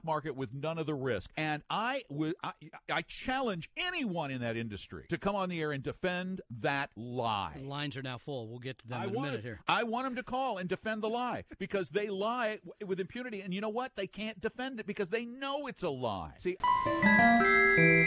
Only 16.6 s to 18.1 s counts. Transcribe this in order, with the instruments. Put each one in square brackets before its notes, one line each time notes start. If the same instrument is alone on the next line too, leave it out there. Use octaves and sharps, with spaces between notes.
[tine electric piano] B5 C6
[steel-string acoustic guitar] E4 D5
[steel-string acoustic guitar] G#3 A5 [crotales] G#6 B6
[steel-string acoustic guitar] A#3 [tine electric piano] F5
[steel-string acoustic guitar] G4 [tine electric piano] E6 G6 [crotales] B6 C7
[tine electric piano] E3 [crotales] D7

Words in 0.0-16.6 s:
market with none of the risk. And I would, I, I challenge anyone in that industry to come on the air and defend that lie. The lines are now full. We'll get to them I in a want minute here. I want them to call and defend the lie because they lie with impunity, and you know what? They can't defend it because they know it's a lie. See,